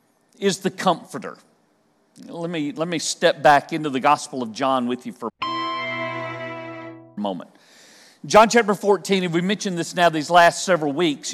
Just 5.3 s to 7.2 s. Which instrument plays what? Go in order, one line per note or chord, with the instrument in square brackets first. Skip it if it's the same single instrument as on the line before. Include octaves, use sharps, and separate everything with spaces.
[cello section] B2 E4 [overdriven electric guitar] C6